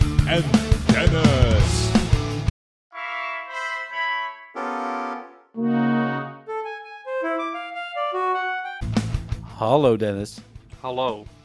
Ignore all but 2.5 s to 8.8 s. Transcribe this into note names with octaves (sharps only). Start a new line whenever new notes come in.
E4 A#4 E5 F5 C#6 D6
C5 E5 B5
A3 E4 C#5 B5
B3 C#4 F4 G4 A4 A#4
C#3 A#3 D#4 F#4
A4
G#5
G#5
C5
E4
D6
F5
F5
D5
F#4
F#5
G5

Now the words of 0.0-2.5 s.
en Dennis.